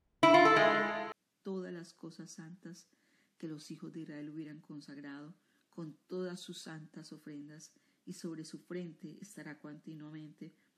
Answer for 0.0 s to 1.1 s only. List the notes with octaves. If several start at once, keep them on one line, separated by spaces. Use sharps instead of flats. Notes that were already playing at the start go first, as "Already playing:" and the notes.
E4
F4
A4
G#3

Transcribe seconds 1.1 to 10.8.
todas las cosas santas que los hijos de Israel hubieran consagrado con todas sus santas ofrendas y sobre su frente estará continuamente